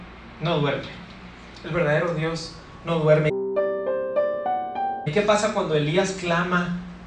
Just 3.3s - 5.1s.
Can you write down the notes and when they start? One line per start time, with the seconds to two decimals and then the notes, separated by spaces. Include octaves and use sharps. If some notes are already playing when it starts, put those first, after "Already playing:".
Already playing: C3 G3
3.56 D5
3.86 C5
4.16 D5
4.46 F#5
4.75 G5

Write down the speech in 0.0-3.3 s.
no duerme. El verdadero Dios no duerme.